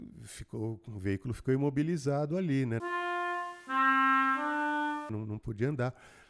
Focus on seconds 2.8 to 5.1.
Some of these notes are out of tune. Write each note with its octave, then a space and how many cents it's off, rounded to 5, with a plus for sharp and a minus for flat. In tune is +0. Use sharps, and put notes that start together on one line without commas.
F4 +10
C4 +35
D4 +25